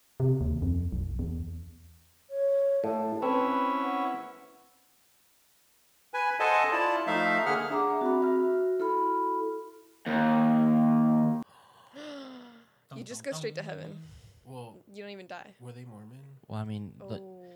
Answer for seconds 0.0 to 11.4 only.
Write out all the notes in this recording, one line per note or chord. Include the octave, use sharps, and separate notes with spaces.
C3
D#2
F2
B1
E2
C#5
A2 A5
C4 C#4 E4 B4
F#5
B4 G#5
A4 C5 D#5 F#5 G#5 A5
E4 F4 D5 A5
F3 A3 D#4 E5 F5
D3 A#3 G#4 F#5 F6
D4 G#4 E5 F#5 A#5 D6
C4 F#4 B5
E5 F6
E4 F#4 A4 B5 F6
D#2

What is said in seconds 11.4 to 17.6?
Dum, you just dum, go straight to heaven. Well, You don't even die. were they Mormon? Well, I mean, the- Oh.